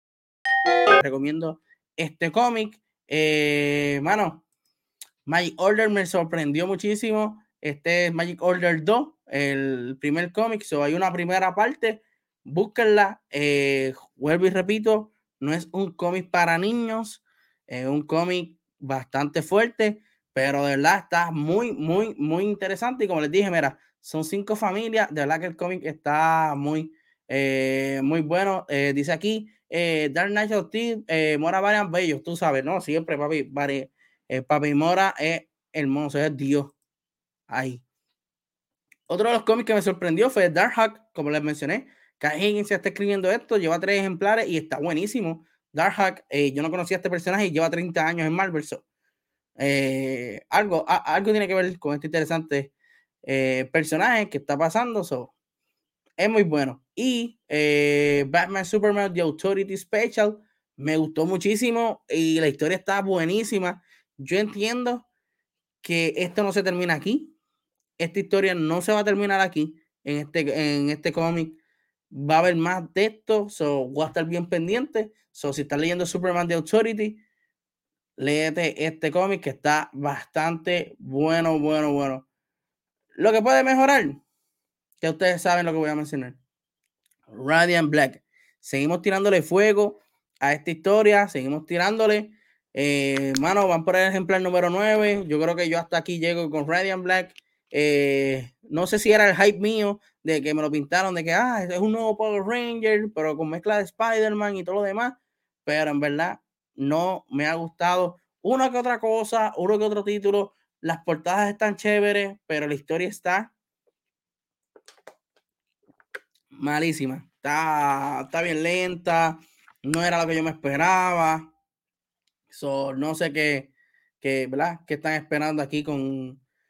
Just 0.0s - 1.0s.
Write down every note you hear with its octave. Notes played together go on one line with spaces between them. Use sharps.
G5 A#6
F4 B4 F#5
G4 G#4 C#5 E5 F#5 G5 D#6 G6